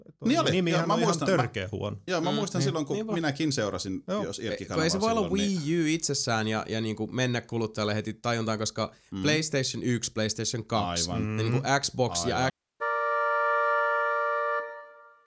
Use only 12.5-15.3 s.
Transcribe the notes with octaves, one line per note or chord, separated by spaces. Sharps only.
A#4 D5